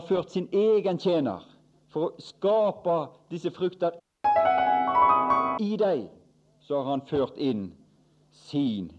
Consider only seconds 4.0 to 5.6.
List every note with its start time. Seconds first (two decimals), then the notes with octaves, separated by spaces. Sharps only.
4.24 G#5
4.36 E5
4.45 F#5
4.58 F#5
4.66 G#5
4.87 C#6
4.95 B5
5.02 C#6
5.09 D#6
5.30 C#6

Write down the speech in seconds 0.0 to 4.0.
ført sin egen tjener. For å skape disse frukter